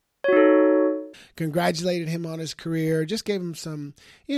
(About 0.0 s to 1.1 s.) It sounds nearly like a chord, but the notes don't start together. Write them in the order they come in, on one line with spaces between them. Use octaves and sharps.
C#5 F#4 D#4 A4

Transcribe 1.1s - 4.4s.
congratulated him on his career, just gave him some, you